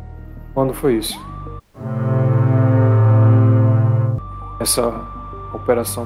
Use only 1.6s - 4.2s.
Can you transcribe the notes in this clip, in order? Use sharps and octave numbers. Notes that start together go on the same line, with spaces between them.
A2 C3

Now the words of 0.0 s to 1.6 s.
Quando foi isso?